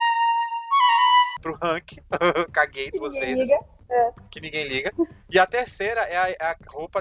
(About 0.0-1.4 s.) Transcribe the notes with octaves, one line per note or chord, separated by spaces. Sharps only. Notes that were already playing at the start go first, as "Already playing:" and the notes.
Already playing: A#5
C#6
B5
A#5
B5